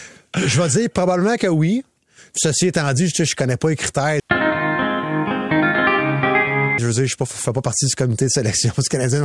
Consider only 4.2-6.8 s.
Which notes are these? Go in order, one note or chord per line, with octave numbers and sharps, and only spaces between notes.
G#3 C4 F4
D#4
D#3 F4
G#3 C4
D#3
G#3 C4
D#3 D#4
F4
G#3 C4 F4
G4
C#3 D#4
G#3 C4 G4
G#4
C#3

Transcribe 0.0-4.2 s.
Je vais dire probablement que oui. Ceci étant dit, je, je connais pas les critères.